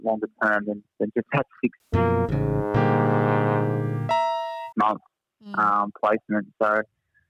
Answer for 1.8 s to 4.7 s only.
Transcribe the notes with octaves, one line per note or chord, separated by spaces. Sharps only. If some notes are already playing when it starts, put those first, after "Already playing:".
F#2 B2 F3 A#3
A1 G#2 C#3
A#2 D3 G3 A#3 G4
E5 A#5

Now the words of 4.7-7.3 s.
month Mm. um, placement. So